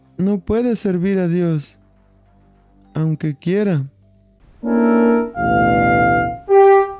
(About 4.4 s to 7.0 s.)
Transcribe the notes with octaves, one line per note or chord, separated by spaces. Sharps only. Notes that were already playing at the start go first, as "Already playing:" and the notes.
A#3 C#4 D4 E4 A4 A#4
A1 D2 B2 F5
G4